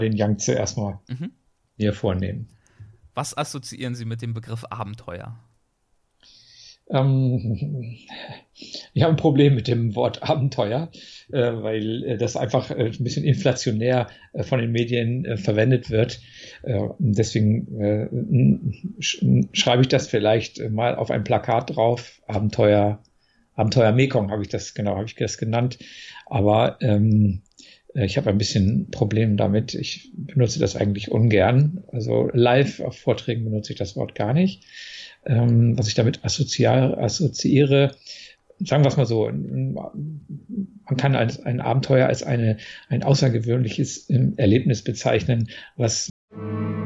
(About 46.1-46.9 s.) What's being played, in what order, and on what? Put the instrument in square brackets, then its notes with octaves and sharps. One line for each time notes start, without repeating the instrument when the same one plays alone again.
[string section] G#2 E3 A3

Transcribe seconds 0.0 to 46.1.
den Yangtze erstmal mhm. mir vornehmen. Was assoziieren Sie mit dem Begriff Abenteuer? Ähm, ich habe ein Problem mit dem Wort Abenteuer, äh, weil äh, das einfach äh, ein bisschen inflationär äh, von den Medien äh, verwendet wird. Äh, deswegen sch schreibe ich das vielleicht mal auf ein Plakat drauf. Abenteuer, Abenteuer Mekong habe ich das genau, habe ich das genannt. Aber ähm, ich habe ein bisschen Problem damit. Ich benutze das eigentlich ungern. Also live auf Vorträgen benutze ich das Wort gar nicht. Ähm, was ich damit assoziiere, sagen wir es mal so, man kann als ein Abenteuer als eine, ein außergewöhnliches ähm, Erlebnis bezeichnen, was